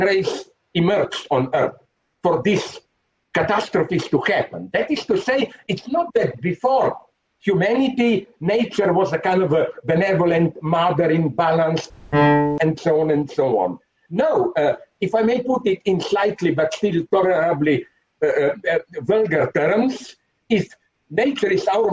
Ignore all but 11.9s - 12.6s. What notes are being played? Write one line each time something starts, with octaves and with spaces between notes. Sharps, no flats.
D3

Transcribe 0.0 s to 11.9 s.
race emerged on Earth for these catastrophes to happen. That is to say, it's not that before humanity, nature was a kind of a benevolent mother in balance